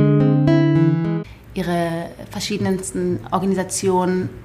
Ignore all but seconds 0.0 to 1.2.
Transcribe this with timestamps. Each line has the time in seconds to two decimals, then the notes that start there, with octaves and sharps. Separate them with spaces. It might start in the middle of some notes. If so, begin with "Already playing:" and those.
Already playing: D3 G#3
0.20 C4
0.47 E4
0.75 E3
1.05 G#3